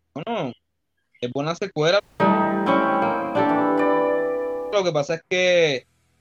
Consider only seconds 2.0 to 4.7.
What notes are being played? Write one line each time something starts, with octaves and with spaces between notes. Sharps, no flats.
E3 G3 A3 D#4
C4 C#4 E4 G5 C#6
A#3 C4
D4 G4 A4
E3
D5 B5